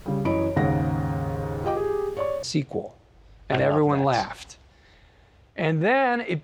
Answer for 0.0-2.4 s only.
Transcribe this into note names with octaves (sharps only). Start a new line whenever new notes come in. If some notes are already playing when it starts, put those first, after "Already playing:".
C#3 G3
F#2 E3 C#5 D#5 B5 D7
D#2 G#2 C#3 G#4 F#5 A#6
F4 G4 D#5 G5 D6
G4 G#4
C#5 D5 C#6